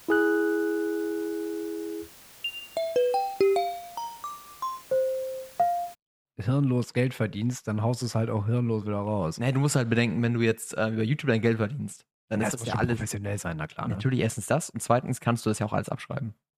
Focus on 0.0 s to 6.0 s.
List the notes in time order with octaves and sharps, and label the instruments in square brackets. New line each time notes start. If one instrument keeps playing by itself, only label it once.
[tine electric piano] E4 G#4 F#6
[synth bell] F7
E5
B4
G5
G4
F5
A#5
D6
C6
[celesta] C5
F5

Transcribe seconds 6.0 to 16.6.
hirnlos Geld verdienst, dann haust du es halt auch hirnlos wieder raus. nee, du musst halt bedenken, wenn du jetzt äh, über YouTube dein Geld verdienst, dann ist das ja alles professionell sein, na klar. Ne? Natürlich erstens das und zweitens kannst du das ja auch alles abschreiben.